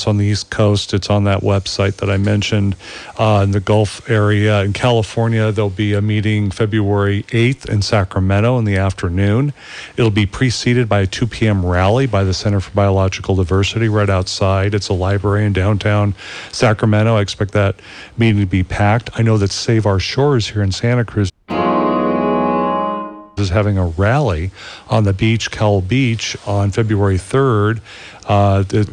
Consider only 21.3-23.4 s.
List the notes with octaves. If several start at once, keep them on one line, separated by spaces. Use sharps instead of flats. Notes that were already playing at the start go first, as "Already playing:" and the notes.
E2 F#3 G#3 A3 D#4 F4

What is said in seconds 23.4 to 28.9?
is having a rally on the beach, Cowell Beach, on February 3rd. Uh, it